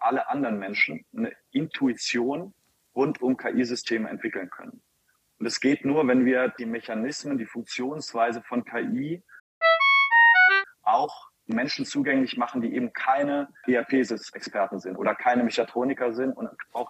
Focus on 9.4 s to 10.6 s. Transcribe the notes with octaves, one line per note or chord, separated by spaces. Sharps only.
E5
C#6
A#5
F#5
G4